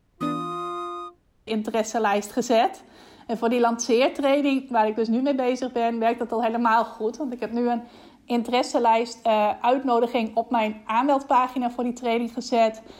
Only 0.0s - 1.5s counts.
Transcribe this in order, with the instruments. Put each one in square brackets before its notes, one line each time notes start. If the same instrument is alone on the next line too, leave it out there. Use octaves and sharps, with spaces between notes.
[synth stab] E3 B3 D4 [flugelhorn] F4 [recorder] D#6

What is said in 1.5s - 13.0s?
interesselijst gezet. En voor die lanceertraining, waar ik dus nu mee bezig ben, werkt dat al helemaal goed. Want ik heb nu een interesselijst uh, uitnodiging op mijn aanmeldpagina voor die training gezet.